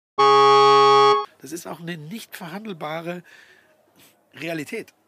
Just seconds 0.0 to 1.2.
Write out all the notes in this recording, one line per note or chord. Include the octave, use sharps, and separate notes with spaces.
G#4 C#6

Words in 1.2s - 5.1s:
das ist auch eine nicht verhandelbare Realität.